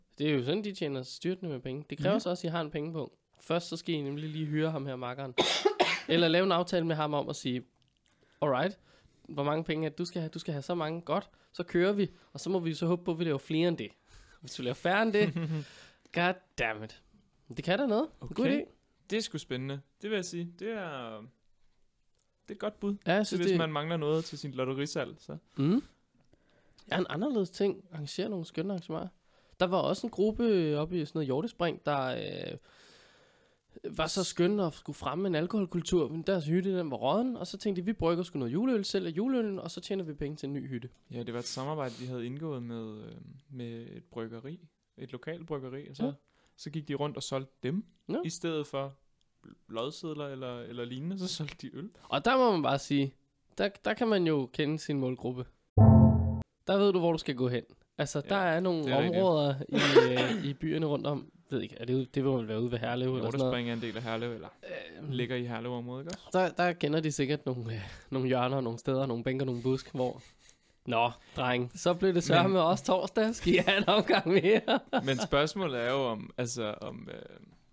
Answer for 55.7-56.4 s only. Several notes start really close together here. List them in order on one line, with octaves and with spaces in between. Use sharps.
G#2 A3 C3 F2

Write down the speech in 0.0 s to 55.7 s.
Det er jo sådan, de tjener styrtende med penge. Det kræver Ja. så også, at I har en pengepunkt. Først så skal I nemlig lige hyre ham her, makkeren. Eller lave en aftale med ham om at sige, alright, hvor mange penge det, du skal have? Du skal have så mange. Godt, så kører vi. Og så må vi så håbe på, at vi laver flere end det. Hvis vi laver færre end det, god damn it. Det kan da noget. Okay. God idé. Det er sgu spændende. Det vil jeg sige. Det er, det er et godt bud. Ja, jeg synes, hvis det man mangler noget til sin lotterisalg, så... Mm. Ja, en anderledes ting. Arrangere nogle skønne arrangementer. Der var også en gruppe oppe i sådan noget hjortespring, der øh, var så skøn at skulle fremme en alkoholkultur. Men deres hytte, den var råden, og så tænkte de, vi brygger sgu noget juleøl selv af juleølen, og så tjener vi penge til en ny hytte. Ja, det var et samarbejde, de havde indgået med, øh, med et bryggeri. Et lokalt bryggeri. Og så, Ja. så gik de rundt og solgte dem. Ja. I stedet for lodsedler eller, eller lignende, så solgte de øl. Og der må man bare sige, der, der kan man jo kende sin målgruppe.